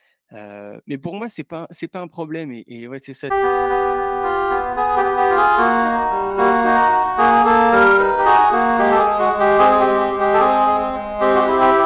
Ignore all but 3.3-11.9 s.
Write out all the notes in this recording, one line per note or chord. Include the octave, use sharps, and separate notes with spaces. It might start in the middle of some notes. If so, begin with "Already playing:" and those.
Already playing: G4
B3
B3
B3
F4
B3
B3 G#4
G4
B3
G4
F4
G#4
A#3 F#4
D#4
G3
A#3 F#4
D#4 F#4
F#4
A#3 G#4
A#3 A4
G3 A#4
D#4 B4
G4
F#4 G#4
A#3 F#4
G#3 G4
A4
G#4
G#3
F#4
G#3
G4
C4 G#4
G#4
G4
G#3
G4
G#3
G4
A4
C4 G#4
G#3
G#3
C4 G4
F#4
G4
E4
G4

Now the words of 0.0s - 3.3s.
Euh, mais pour moi, c'est pas c'est pas un problème et, et ouais, c'est ça